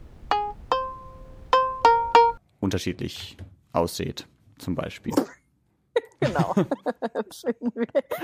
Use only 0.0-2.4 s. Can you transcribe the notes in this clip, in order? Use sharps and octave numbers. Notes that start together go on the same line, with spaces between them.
G#4
C5
C5
A#4
A#4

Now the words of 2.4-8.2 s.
unterschiedlich ausseht, zum Beispiel. genau.